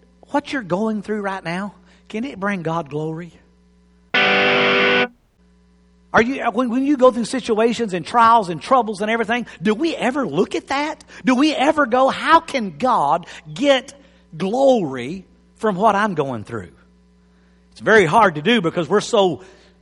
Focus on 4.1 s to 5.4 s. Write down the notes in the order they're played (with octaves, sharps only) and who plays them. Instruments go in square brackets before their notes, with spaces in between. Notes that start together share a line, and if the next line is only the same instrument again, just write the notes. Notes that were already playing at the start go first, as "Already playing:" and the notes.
[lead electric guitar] G3 B3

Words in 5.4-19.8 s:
Are you, when, you go through situations and trials and troubles and everything, do we ever look at that? Do we ever go, how can God get glory from what I'm going through? It's very hard to do because we're so